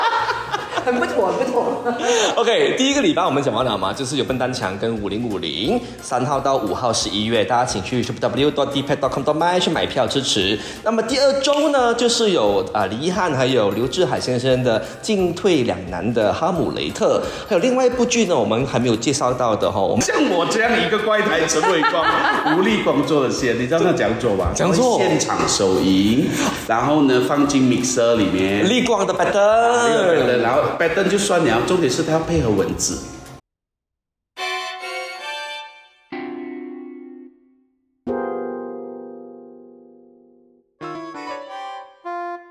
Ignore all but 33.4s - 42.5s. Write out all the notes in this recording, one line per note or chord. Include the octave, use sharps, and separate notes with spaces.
F#4 E5 C6 F#6 A6 D7
F4 F#4 C5 F6 C#7
D5 A5 G6
C4 D4 F4 F#4 E5 G5
B3 F4 G4 G#4 A#4 C5
D#3 F4 C#5 E6
E4
D4 F#4 A4 B4
C#5 D5 B5
G4 C5 G5
F4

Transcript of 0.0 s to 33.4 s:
很 不妥，很不妥。OK，第一个礼拜我们讲完了嘛，就是有笨蛋强跟五零五零，三号到五号十一月，大家请去 www.dpad.com.my 去买票支持。那么第二周呢，就是有啊、李一翰还有刘志海先生的进退两难的哈姆雷特，还有另外一部剧呢，我们还没有介绍到的哈、我们像我这样一个怪胎陈伟光、无力光做的戏，你知道他怎样做吗？怎样做现场收音，然后呢放进 mixer 里面，力光的 b a t 对对，然后 pattern 就算了，重点是他要配合文字。